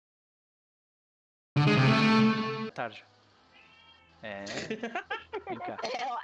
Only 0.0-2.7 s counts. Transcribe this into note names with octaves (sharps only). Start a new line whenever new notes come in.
D3
G#3
C3
A3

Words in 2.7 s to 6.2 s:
Tarja? É. Ela,